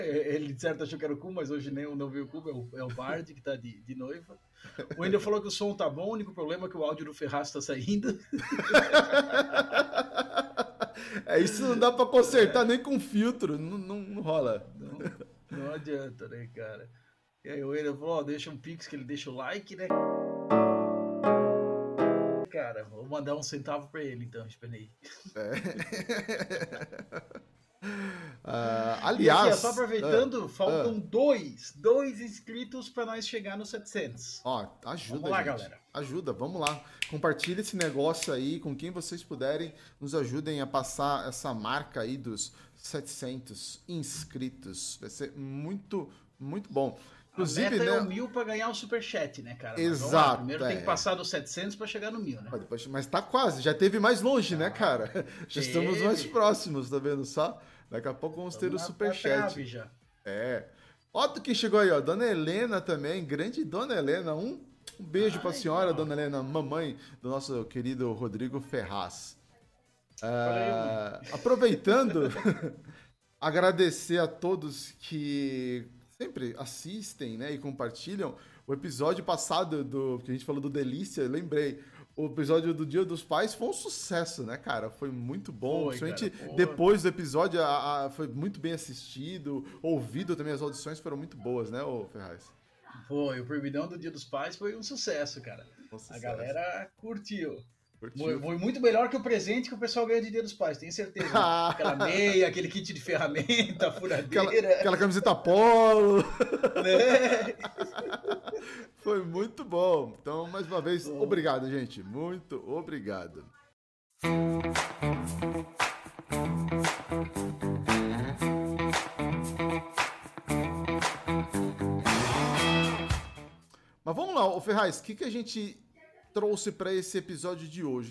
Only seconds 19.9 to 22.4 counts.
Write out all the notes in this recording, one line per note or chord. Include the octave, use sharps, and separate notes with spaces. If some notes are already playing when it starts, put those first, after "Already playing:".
Already playing: D#3 G3 A#3 C#4
A2 F#3 A3 D4
B2 G#3 C#4
C3 E3 G#3